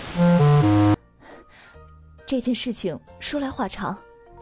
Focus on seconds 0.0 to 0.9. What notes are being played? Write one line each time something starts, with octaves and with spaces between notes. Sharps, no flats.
F3
D3
G#2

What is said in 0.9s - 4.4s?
这件事情说来话长，